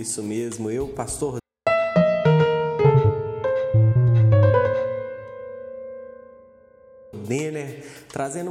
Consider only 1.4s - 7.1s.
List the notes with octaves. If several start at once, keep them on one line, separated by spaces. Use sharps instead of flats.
E5
F3 D#5
D#3 A#4
A#4
G#4
C#3 A4
C3
G#2
C5
A2
B2
A#2
A2
G#2 C#5
C5
B4
C5